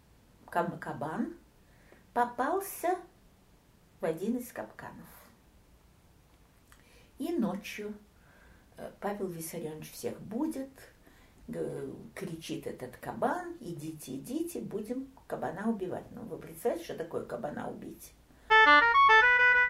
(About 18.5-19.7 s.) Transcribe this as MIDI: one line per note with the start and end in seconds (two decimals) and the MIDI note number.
18.51 18.65 69
18.66 18.78 62
18.81 18.94 70
18.94 19.08 85
19.09 19.20 69
19.22 19.34 71
19.38 19.53 71
19.54 19.64 71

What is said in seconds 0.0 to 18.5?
кабан попался в один из капканов. И ночью Э, Павел Виссарионович всех будет, кричит этот кабан, идите, идите, будем кабана убивать. Ну, вы представляете, что такое кабана убить?